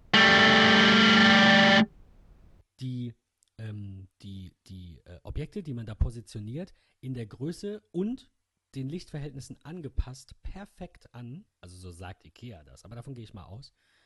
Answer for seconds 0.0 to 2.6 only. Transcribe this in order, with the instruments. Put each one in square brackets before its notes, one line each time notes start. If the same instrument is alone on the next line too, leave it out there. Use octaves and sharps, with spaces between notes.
[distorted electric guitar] G3 A3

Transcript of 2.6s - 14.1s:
die, ähm, die, die äh, Objekte, die man da positioniert, in der Größe und den Lichtverhältnissen angepasst, perfekt an. Also so sagt IKEA das, aber davon gehe ich mal aus.